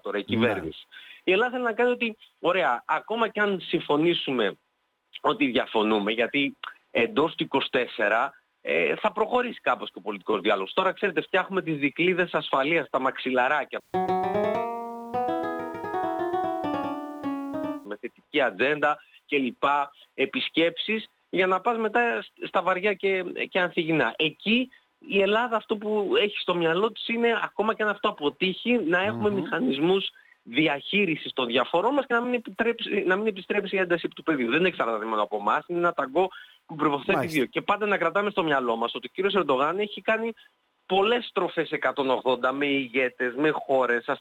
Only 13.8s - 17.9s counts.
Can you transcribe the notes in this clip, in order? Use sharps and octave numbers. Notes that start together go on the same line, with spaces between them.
F#3
F#3
G3
G#3
A3
A#3
B3
E4
G#4
A#4
A#4
G#4
F#4
E4
F4
F#4
E4
D4
C#4
D4
C#4
D#4
D4